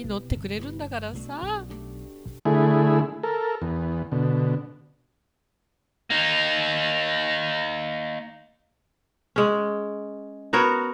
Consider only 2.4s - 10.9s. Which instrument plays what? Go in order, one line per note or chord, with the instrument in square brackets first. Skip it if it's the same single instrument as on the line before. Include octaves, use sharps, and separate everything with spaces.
[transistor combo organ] D3 A3 E4 G#4
A4 A#4
E2
B2 D3
[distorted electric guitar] A#3 D#4
[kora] G#3 C#4
B3 F#4 A#4 C#5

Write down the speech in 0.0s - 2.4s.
祈ってくれるんだからさ。